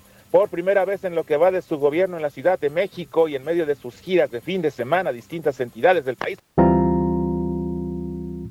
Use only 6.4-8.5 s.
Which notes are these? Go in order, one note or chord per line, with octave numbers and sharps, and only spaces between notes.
D2 E3 G3 C4 F4 A#5